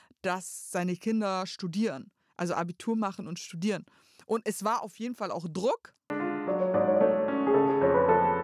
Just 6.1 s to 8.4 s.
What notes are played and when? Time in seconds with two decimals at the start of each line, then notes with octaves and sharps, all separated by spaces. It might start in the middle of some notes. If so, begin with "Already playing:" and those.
Already playing: D3 G#3 D4
6.20 F4
6.47 F#3 D5
6.60 C#5
6.74 G#2 D5
6.87 C#5
6.94 D5
7.01 A3 C#5
7.28 C#4
7.47 G#4
7.54 C#3 A4
7.68 G#4
7.81 F2 C#5
7.94 B4
8.08 F3 A4